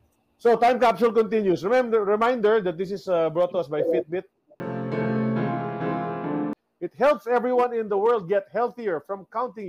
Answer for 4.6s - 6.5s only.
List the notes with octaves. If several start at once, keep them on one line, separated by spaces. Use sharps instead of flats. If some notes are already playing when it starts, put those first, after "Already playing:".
Already playing: C3 F3 A3 C#4
C3 F3 A3 C#4
E3 G#3 C4 F4
E3 G#3 C4 F4
D3 F3 A3 D4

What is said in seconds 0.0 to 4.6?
So time capsule continues. Remember, reminder that this is uh, brought to us by Fitbit.